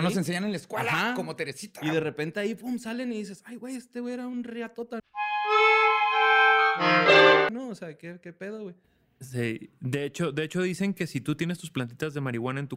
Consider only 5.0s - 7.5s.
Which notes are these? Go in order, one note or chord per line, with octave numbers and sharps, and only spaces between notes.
G#5 C6
A4
A4 G5
C#6 D#6 F6
D#3 F3 A#4 E6 F6
D#3 D4 F#4 G4 A#4 C5 D5